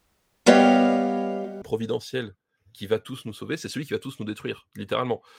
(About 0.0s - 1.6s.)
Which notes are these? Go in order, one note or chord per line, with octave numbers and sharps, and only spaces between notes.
G3 B3 G4 C#5 D#5 F5